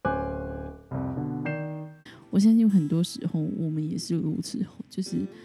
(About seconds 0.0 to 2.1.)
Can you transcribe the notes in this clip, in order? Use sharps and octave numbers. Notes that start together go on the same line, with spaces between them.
D1 C#4 C5 G#5 D6 F#6
C2 F2
B2 D3
D#3 D5 G6 C7 E7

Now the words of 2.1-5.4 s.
我相信很多时候我们也是如此，就是